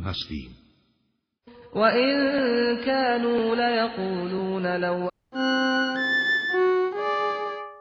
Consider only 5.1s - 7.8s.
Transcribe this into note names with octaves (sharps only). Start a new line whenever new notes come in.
C4 F#6
A6
F#4
G#4 D5